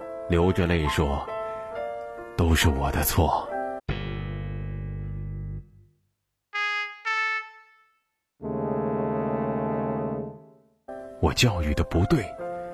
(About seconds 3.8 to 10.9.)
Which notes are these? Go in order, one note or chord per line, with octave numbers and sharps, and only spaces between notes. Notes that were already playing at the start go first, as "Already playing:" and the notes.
G1 A#2
G#4
A4
D#2 C#3 G#3 A3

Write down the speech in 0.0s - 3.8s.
流着泪说：“都是我的错，